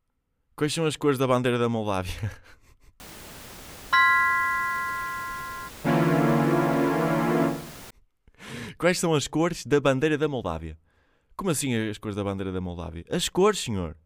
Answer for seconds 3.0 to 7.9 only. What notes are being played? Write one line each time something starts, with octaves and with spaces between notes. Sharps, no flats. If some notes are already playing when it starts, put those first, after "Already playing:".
C6 F6 G#6 B6
D3 E3 A#3 C#4 E4 F4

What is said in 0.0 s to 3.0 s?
Quais são as cores da bandeira da Moldávia?